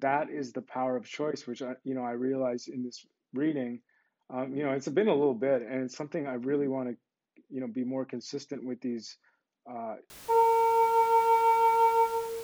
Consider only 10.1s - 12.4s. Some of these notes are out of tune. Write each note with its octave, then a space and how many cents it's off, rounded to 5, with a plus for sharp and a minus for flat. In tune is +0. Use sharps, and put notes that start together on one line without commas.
A#4 -35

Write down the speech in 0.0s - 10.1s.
that is the power of choice, which I, you know I realize in this reading. Um, you know, it's been a little bit, and it's something I really want to you know be more consistent with these uh,